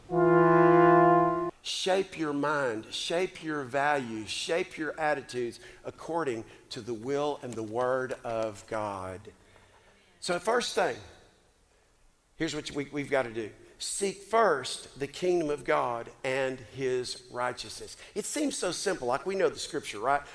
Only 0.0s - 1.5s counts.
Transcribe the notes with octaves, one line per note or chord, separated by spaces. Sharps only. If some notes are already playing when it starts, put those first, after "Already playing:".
E3 F4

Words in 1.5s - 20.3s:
shape your mind, shape your values, shape your attitudes according to the will and the word of God. So, first thing, here's what we, we've got to do seek first the kingdom of God and his righteousness. It seems so simple, like we know the scripture, right?